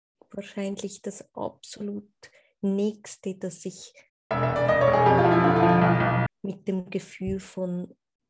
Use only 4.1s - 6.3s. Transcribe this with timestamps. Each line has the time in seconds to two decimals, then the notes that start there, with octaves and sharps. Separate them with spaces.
4.31 E1 E5
4.43 E5
4.50 E1
4.56 D5
4.68 E1 D#5
4.81 C#5
4.87 E1
4.93 G#4
5.06 F2 G4
5.18 F4
5.25 F3
5.31 E4
5.44 D3 F4
5.56 F4
5.63 F3
5.69 F4
5.82 B1
6.00 B1